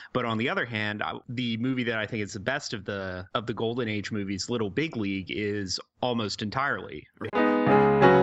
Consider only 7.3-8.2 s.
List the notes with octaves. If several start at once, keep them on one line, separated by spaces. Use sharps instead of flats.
G#3 B3 D#4
C#2 C#3 G#3
C#3 F#3 C#4 F#4 B4